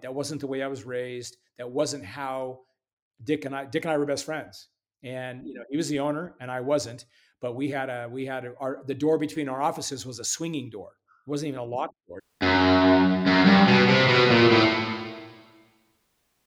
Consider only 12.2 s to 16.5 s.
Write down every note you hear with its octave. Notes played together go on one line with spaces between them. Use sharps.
F#2
F#2
G2
B2
C3
B2
A#2
A2